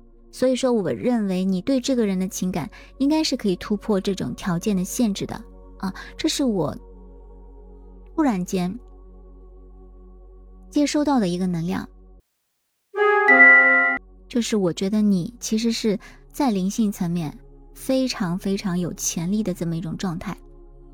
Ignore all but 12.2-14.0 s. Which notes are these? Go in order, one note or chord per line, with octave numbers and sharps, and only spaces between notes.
G4 G#4
C4 F5 B6